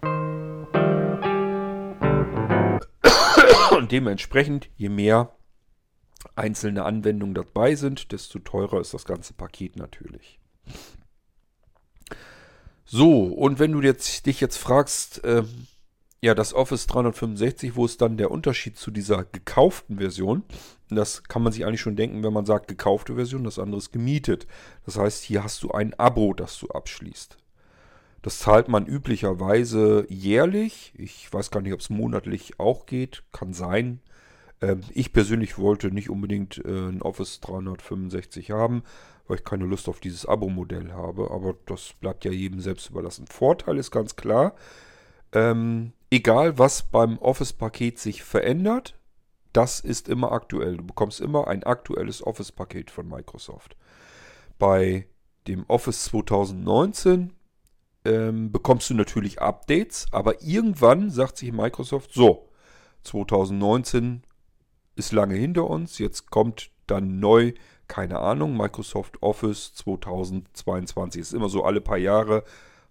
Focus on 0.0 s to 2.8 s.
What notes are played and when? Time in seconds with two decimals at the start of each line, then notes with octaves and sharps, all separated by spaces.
0.03 D#3 C5
0.74 D#3 F3 G3 D5 E5 G5
1.22 G3 G4 D5 G#5
2.01 B1 D3 G3
2.33 C2 A2
2.50 G#2 F3 F#3 B3 D#4 E4